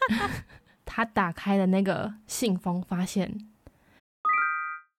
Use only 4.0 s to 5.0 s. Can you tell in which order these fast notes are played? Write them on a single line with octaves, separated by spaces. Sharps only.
D#6 B6 D7 F6 G6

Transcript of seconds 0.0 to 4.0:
”他打开了那个信封，发现